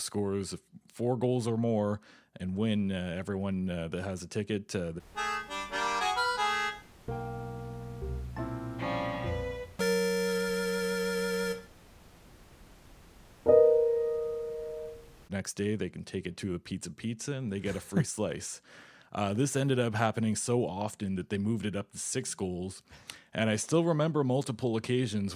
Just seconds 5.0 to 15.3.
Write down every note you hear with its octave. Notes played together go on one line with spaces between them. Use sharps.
A3 G#4
G3 D4
G3 A#3 D4
F#4 G#4 G#5
B4 F6
A3 G#4
B1 A#3 G5
C2
A#2 C4 E4 A5
F3 G3 C#4
A#1 F2 B4
F#3 A#4 A6
A#4 B4 D#5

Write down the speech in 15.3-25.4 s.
next day, they can take it to a Pizza Pizza and they get a free slice. Uh, this ended up happening so often that they moved it up to six goals. And I still remember multiple occasions